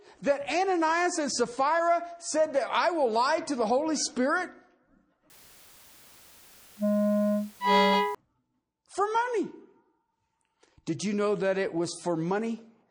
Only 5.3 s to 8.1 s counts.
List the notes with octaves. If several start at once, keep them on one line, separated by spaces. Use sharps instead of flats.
G#3
G3 G#4 B5